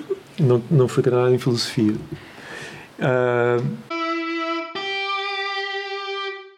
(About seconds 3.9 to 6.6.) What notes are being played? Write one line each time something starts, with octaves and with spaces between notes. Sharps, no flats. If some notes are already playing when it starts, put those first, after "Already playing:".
Already playing: E4
G4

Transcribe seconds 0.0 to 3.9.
Não, não fui treinado em filosofia. Uh,